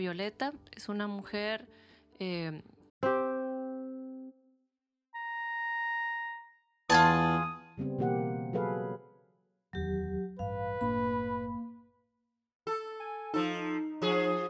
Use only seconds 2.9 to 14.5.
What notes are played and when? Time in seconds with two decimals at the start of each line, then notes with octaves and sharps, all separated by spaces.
3.03 C4 G4
5.15 A#5
6.90 E2 F4 G#4 A5 D#6
7.78 C#3 G3 B3 C4
7.99 B2 E3 A#3 G4 F#5
8.53 F#3 G#4 A4 B4 F5
9.73 D1 E2 D#3 F#3 G4
10.39 A1 G2 B4 F5
10.81 F#1 A2 A#3 D4 B5
12.67 A4
13.00 G#5
13.34 F3 D#4 A4
14.02 F3 G#4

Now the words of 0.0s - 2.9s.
Violeta. Es una mujer eh,